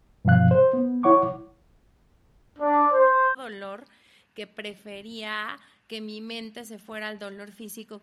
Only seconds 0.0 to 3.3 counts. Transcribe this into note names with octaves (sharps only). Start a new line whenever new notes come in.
G2 B2 F3 F5 F#6
C5
B3
E4 C#5 F#5 C#6 D6
D4
C5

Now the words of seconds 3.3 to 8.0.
dolor que prefería que mi mente se fuera al dolor físico